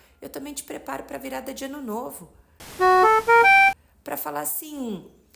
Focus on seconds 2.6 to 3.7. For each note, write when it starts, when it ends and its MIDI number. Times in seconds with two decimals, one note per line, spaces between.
2.80 3.03 66
3.03 3.18 69
3.28 3.41 70
3.43 3.68 79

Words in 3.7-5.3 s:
Para falar assim: